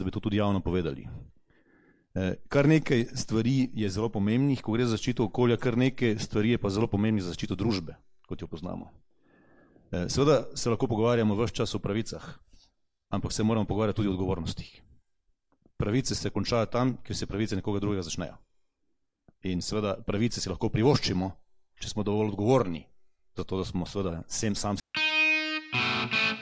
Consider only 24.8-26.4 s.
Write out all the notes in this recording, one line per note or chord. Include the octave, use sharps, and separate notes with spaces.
D#4
B2 A3
A3 C#4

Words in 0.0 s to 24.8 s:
da bi to tudi javno povedali. Eh, kar nekaj stvari je zelo pomembnih, ko gre za zaščito okolja, kar nekaj stvari je pa zelo pomembnih za zaščito družbe, kot jo poznamo. Eh, seveda se lahko pogovarjamo vse čas o pravicah, ampak se moramo pogovarjati tudi o odgovornostih. Pravice se končajo tam, kjer se pravice nekoga drugega začnejo. In seveda pravice si lahko privoščimo, če smo dovolj odgovorni, zato da smo seveda sem sam